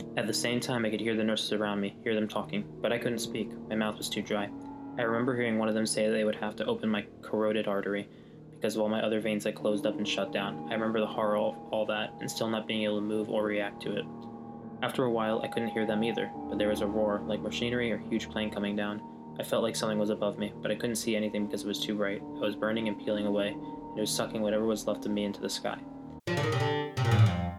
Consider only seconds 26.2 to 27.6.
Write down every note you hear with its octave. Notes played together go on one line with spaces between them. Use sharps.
F3
D3
D#3
C3
D3
C3
A#2
G#2
G2
F2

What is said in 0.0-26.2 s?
At the same time, I could hear the nurses around me, hear them talking, but I couldn't speak. My mouth was too dry. I remember hearing one of them say they would have to open my carotid artery because of all my other veins had closed up and shut down. I remember the horror of all that and still not being able to move or react to it. After a while, I couldn't hear them either, but there was a roar, like machinery or huge plane coming down. I felt like something was above me, but I couldn't see anything because it was too bright. I was burning and peeling away, and it was sucking whatever was left of me into the sky.